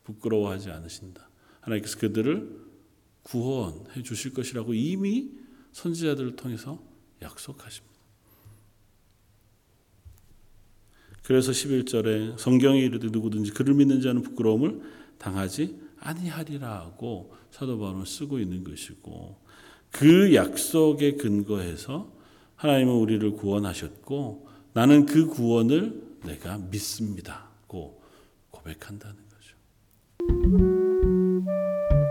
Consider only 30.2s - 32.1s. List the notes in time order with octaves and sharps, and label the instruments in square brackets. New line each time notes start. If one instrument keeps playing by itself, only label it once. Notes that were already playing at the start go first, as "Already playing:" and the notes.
Already playing: [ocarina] F4
[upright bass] B3
F#3
[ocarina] G#4
[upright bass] G#3 [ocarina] F#4
[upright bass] F#3
[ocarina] D5
[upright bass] D3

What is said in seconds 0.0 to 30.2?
부끄러워하지 않으신다. 하나님께서 그들을 구원해 주실 것이라고 이미 선지자들을 통해서 약속하십니다. 그래서 11절에 성경에 이르되 누구든지 그를 믿는 자는 부끄러움을 당하지 아니하리라고 사도 바울은 쓰고 있는 것이고 그 약속에 근거해서 하나님은 우리를 구원하셨고 나는 그 구원을 내가 믿습니다고 고백한다는 거죠.